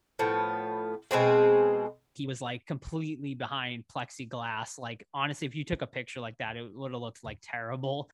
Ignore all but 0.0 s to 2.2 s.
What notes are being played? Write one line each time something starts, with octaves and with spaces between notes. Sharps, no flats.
A2 F3 B3
B2 G#3 C4 G#4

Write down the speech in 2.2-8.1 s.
He was like completely behind plexiglass. Like honestly, if you took a picture like that, it would have looked like terrible.